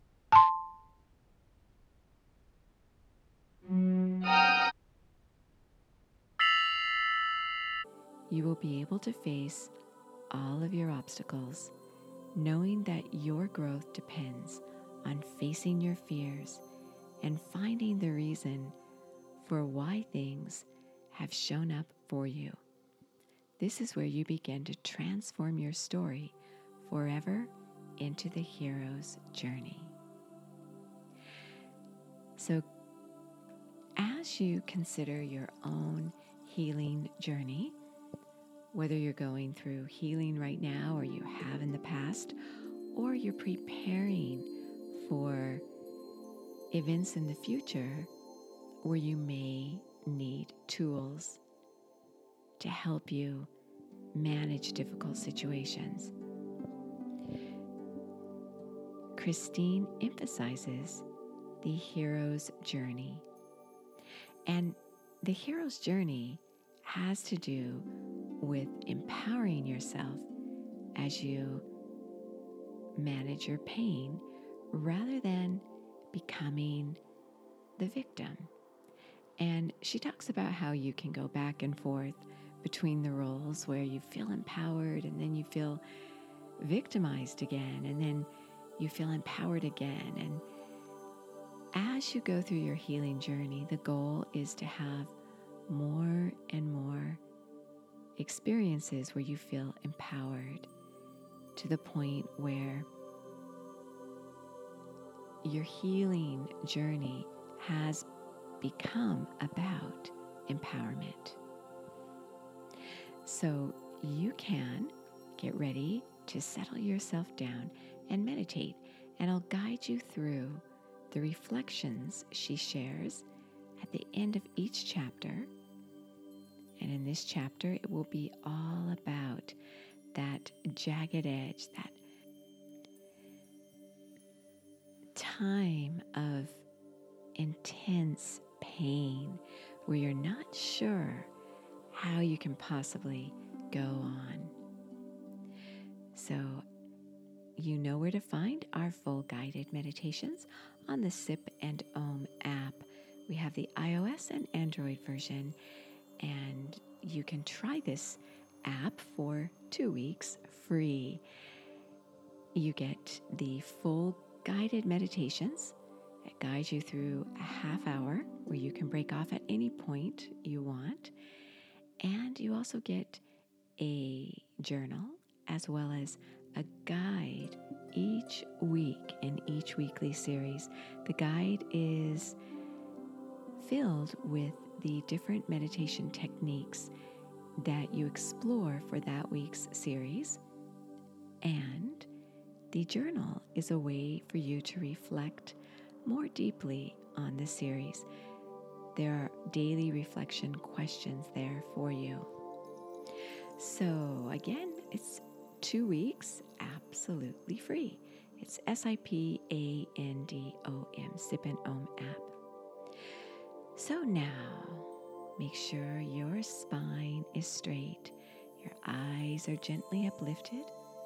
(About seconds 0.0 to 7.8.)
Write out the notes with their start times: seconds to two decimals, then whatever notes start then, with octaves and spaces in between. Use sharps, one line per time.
0.32 A5 C6
3.65 F#3
4.26 F#5 G5 A#5 D#6 F6 G6
6.39 E6 A6 B6 C7 F7 F#7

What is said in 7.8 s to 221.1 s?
You will be able to face all of your obstacles, knowing that your growth depends on facing your fears and finding the reason for why things have shown up for you. This is where you begin to transform your story forever into the hero's journey. So, as you consider your own healing journey, whether you're going through healing right now or you have in the past, or you're preparing for events in the future where you may need tools to help you manage difficult situations. Christine emphasizes the hero's journey. And the hero's journey has to do with empowering yourself as you manage your pain rather than becoming the victim. And she talks about how you can go back and forth between the roles where you feel empowered and then you feel victimized again and then you feel empowered again. And as you go through your healing journey, the goal is to have more and more experiences where you feel empowered to the point where your healing journey has become about empowerment. So you can get ready to settle yourself down and meditate, and I'll guide you through the reflections she shares at the end of each chapter. And in this chapter, it will be all about that jagged edge, that time of intense pain where you're not sure how you can possibly go on. So, you know where to find our full guided meditations on the Sip and Om app. We have the iOS and Android version, and you can try this app for two weeks free. You get the full guided meditations that guide you through a half hour where you can break off at any point you want. And you also get a journal as well as a guide each week in each weekly series. The guide is filled with the different meditation techniques that you explore for that week's series. And the journal is a way for you to reflect more deeply on the series. There are daily reflection questions there for you. So, again, it's two weeks absolutely free. It's S I P A N D O M, Sip and Om app. So now, make sure your spine is straight, your eyes are gently uplifted